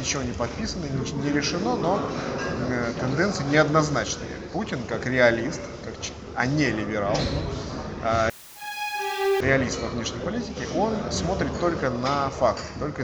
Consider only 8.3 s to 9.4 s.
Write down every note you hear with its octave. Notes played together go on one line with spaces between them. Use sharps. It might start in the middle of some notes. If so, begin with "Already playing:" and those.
G#5
G4